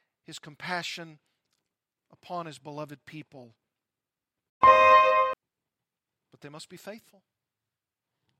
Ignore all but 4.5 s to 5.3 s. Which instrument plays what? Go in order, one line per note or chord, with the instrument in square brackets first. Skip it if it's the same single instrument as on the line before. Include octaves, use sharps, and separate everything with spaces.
[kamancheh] C5 D#5 [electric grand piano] C6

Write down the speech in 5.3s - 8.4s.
But they must be faithful.